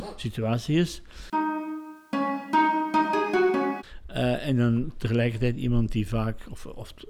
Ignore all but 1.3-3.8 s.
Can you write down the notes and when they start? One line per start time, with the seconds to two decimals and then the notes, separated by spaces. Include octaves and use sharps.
1.33 D#4
2.13 C#4
2.53 D#4
2.94 D#4
3.13 G#4
3.33 F#4
3.54 C#4